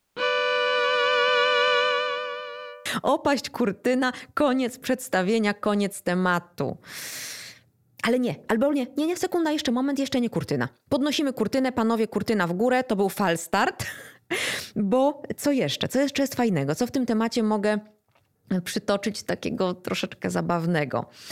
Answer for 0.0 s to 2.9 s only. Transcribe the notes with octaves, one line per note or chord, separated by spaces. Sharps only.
B4 D5